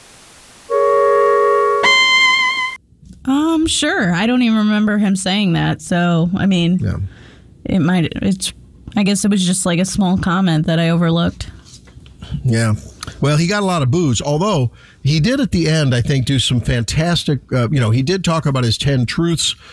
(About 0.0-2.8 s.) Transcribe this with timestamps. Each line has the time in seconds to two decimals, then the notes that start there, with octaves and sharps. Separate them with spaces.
0.70 G#4 A#4 C#5
1.83 C6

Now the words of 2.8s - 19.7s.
um, sure. I don't even remember him saying that. So I mean, Yeah. it might. It's. I guess it was just like a small comment that I overlooked. Yeah. Well, he got a lot of boos, although he did at the end, I think, do some fantastic. Uh, you know, he did talk about his ten truths,